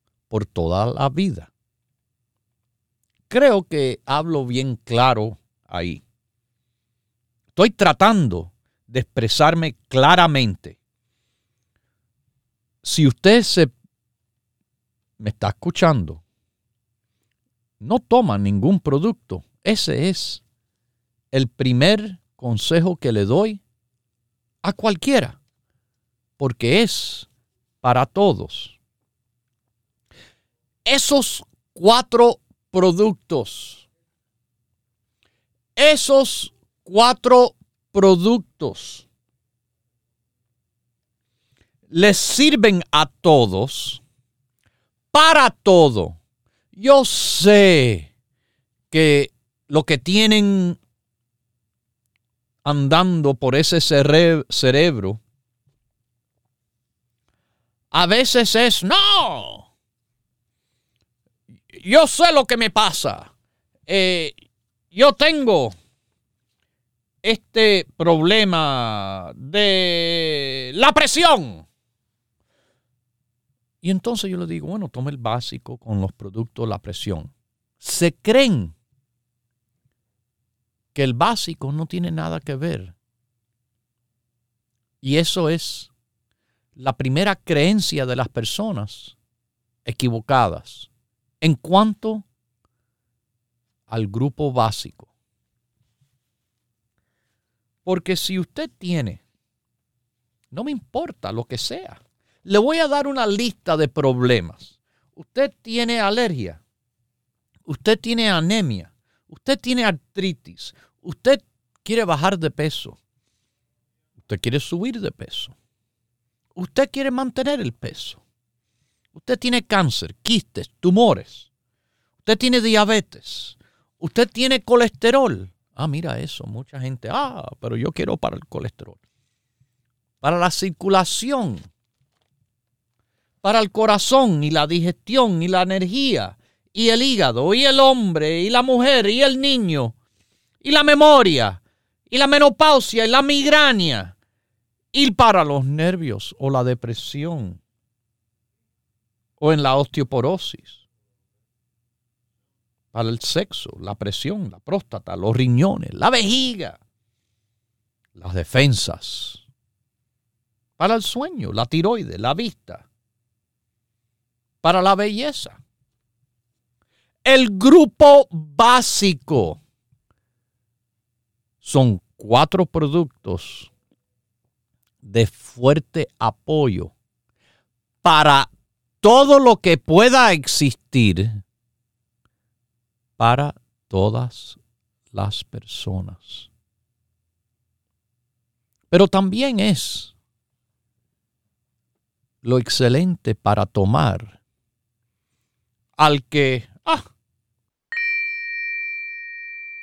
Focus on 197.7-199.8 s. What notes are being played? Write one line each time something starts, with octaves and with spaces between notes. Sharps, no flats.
A#6 D7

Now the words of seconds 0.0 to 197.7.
por toda la vida. Creo que hablo bien claro ahí. Estoy tratando de expresarme claramente. Si usted se me está escuchando, no toma ningún producto. Ese es el primer consejo que le doy a cualquiera, porque es para todos. Esos cuatro productos, esos cuatro productos les sirven a todos para todo. Yo sé que lo que tienen andando por ese cerebro a veces es, no, yo sé lo que me pasa. Eh, yo tengo este problema de la presión. Y entonces yo le digo, bueno, tome el básico con los productos, la presión. Se creen que el básico no tiene nada que ver. Y eso es la primera creencia de las personas equivocadas en cuanto al grupo básico. Porque si usted tiene, no me importa lo que sea, le voy a dar una lista de problemas. Usted tiene alergia, usted tiene anemia, usted tiene artritis, usted quiere bajar de peso, usted quiere subir de peso, usted quiere mantener el peso, usted tiene cáncer, quistes, tumores, usted tiene diabetes, usted tiene colesterol, Ah, mira eso, mucha gente, ah, pero yo quiero para el colesterol. Para la circulación, para el corazón y la digestión y la energía y el hígado y el hombre y la mujer y el niño y la memoria y la menopausia y la migraña y para los nervios o la depresión o en la osteoporosis para el sexo, la presión, la próstata, los riñones, la vejiga, las defensas, para el sueño, la tiroides, la vista, para la belleza. El grupo básico son cuatro productos de fuerte apoyo para todo lo que pueda existir para todas las personas. Pero también es lo excelente para tomar al que, ah,